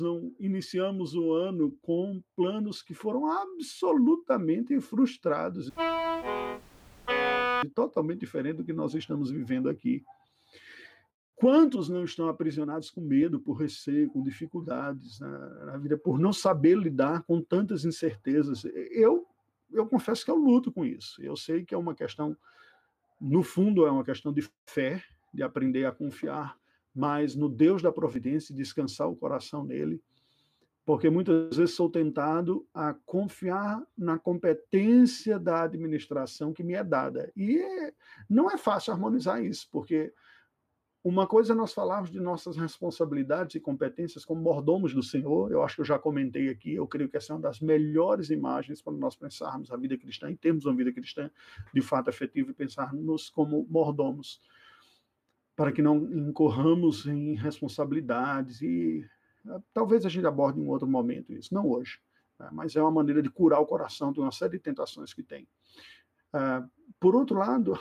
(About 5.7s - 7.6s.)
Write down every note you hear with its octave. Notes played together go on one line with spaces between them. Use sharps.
E4
B2 G#3
C#3 F#3 B3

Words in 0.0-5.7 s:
não iniciamos o ano com planos que foram absolutamente frustrados